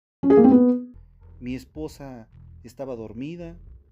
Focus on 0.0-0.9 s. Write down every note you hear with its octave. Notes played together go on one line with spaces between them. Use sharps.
C#4
G#4
A#3
C4
B3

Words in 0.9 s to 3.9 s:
Mi esposa estaba dormida,